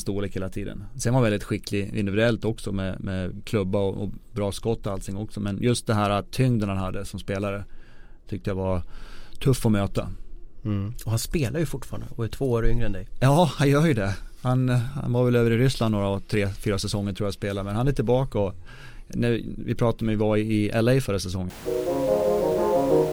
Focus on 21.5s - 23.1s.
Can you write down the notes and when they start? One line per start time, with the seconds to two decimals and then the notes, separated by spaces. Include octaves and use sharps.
21.64 B2 D#3
21.86 C#3 F3
22.08 F3 G#3
22.24 F3 G#3
22.41 D#3 F#3
22.57 F3 G#3
22.73 C#3 F3
22.89 B2 D#3